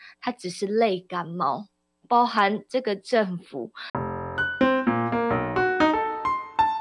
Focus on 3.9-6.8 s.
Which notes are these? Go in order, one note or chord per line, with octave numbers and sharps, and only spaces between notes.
F1
F#6
C4
A#2
A#3
B1
F#4
D#4
A4
C6
A5